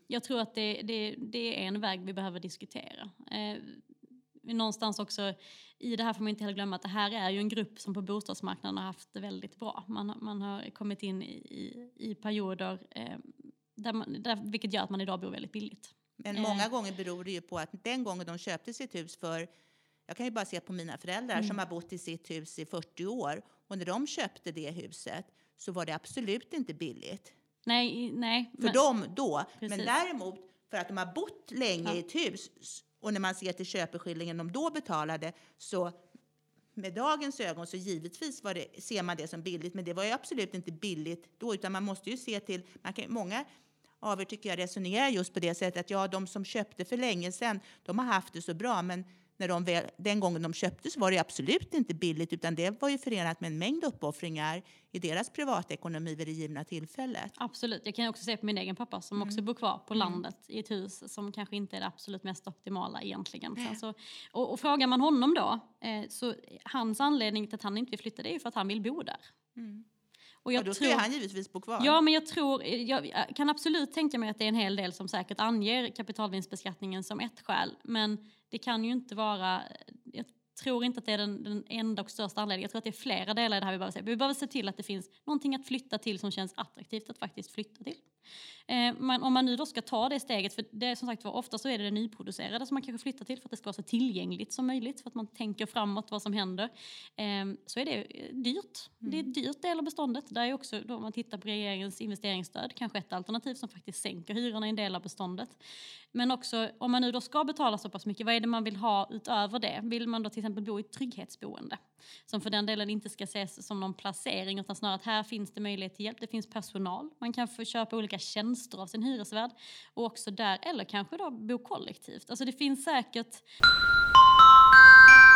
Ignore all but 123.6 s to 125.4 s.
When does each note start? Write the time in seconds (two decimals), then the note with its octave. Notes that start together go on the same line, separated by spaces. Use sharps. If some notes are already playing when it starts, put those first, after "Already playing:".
123.63 F6
124.15 C6
124.39 E6
124.73 G6
125.08 D7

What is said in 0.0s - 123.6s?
Jag tror att det, det, det är en väg vi behöver diskutera. Eh, någonstans också, i det här får man inte heller glömma att det här är ju en grupp som på bostadsmarknaden har haft det väldigt bra. Man, man har kommit in i, i, i perioder eh, där man, där, vilket gör att man idag bor väldigt billigt. Men många gånger beror det ju på att den gången de köpte sitt hus för jag kan ju bara se på mina föräldrar mm. som har bott i sitt hus i 40 år och när de köpte det huset så var det absolut inte billigt. Nej, nej. För men- dem då. Precis. Men däremot för att de har bott länge Ja. i ett hus och när man ser till köpeskillingen de då betalade så med dagens ögon så givetvis var det, ser man det som billigt, men det var ju absolut inte billigt då, utan man måste ju se till, man kan, många av er tycker jag resonerar just på det sättet att ja, de som köpte för länge sedan, de har haft det så bra, men när de väl, den gången de köpte så var det absolut inte billigt, utan det var ju förenat med en mängd uppoffringar i deras privatekonomi vid det givna tillfället. Absolut. Jag kan också se på min egen pappa som också Mm. bor kvar på landet i ett hus som kanske inte är det absolut mest optimala egentligen. Sen så, och, och frågar man honom då, eh, så hans anledning till att han inte vill flytta det är ju för att han vill bo där. Och Och då ska han givetvis bo kvar. Ja, men jag tror, jag, jag kan absolut tänka mig att det är en hel del som säkert anger kapitalvinstbeskattningen som ett skäl. Men det kan ju inte vara, jag tror inte att det är den, den enda och största anledningen. Jag tror att det är flera delar i det här vi behöver se. Vi behöver se till att det finns någonting att flytta till som känns attraktivt att faktiskt flytta till. Eh, men om man nu då ska ta det steget, för det är som sagt var ofta så är det det nyproducerade som man kanske flyttar till för att det ska vara så tillgängligt som möjligt, för att man tänker framåt vad som händer. Eh, så är det eh, dyrt. Det är ett dyrt del av beståndet. Där är också, då om man tittar på regeringens investeringsstöd, kanske ett alternativ som faktiskt sänker hyrorna i en del av beståndet. Men också om man nu då ska betala så pass mycket, vad är det man vill ha utöver det? Vill man då till exempel bo i ett trygghetsboende? Som för den delen inte ska ses som någon placering utan snarare att här finns det möjlighet till hjälp. Det finns personal. Man kan få köpa olika tjänster av sin hyresvärd och också där, eller kanske då bo kollektivt. Alltså det finns säkert